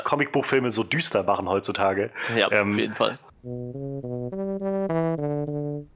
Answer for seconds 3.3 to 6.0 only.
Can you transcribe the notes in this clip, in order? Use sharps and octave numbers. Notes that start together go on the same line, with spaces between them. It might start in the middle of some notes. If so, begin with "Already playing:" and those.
B2
C#3
B2
G3
G3
E3
D3
D3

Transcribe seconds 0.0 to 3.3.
Comicbuchfilme so düster machen heutzutage. Ja, Ähm, auf jeden Fall.